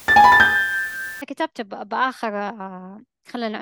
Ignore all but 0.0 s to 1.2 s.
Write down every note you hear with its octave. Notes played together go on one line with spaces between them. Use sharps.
A6
G#5
B5
A6
G6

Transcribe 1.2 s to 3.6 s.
كتبت ب- بآخر آه، خلينا